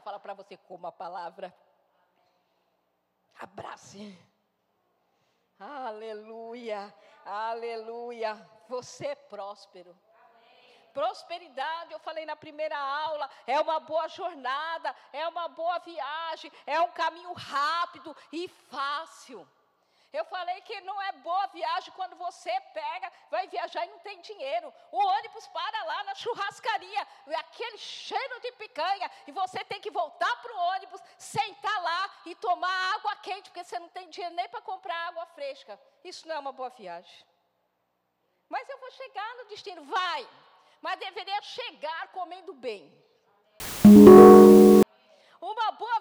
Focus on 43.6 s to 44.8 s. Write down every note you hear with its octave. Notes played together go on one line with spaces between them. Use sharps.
G#3
D4
F#4
A#4